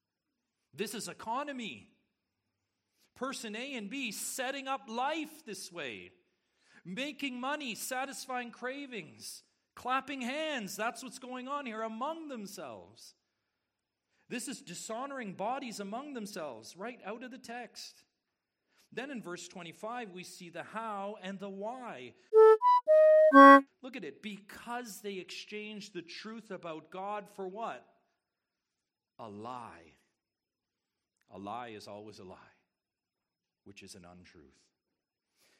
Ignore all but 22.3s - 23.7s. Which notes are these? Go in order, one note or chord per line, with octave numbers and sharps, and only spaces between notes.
A4
B5
D#5
C#4 C#6 G6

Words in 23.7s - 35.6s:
Look at it. Because they exchanged the truth about God for what? A lie. A lie is always a lie, which is an untruth.